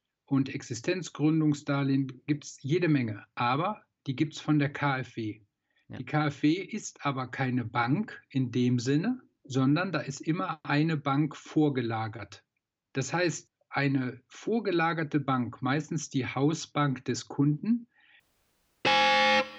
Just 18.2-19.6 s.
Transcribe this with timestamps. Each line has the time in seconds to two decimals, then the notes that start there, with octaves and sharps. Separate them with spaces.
18.86 C5 G#5